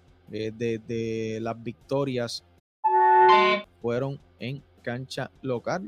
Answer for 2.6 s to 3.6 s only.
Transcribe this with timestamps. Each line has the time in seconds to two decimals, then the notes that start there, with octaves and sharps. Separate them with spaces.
2.85 F#4 A5
3.29 D#5 C6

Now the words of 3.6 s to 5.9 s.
fueron en cancha local.